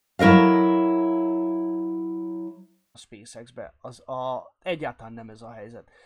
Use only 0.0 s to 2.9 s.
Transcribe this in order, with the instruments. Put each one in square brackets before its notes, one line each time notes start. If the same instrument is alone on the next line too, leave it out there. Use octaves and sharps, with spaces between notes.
[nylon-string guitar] F#3 E4 A#4 D#5 F5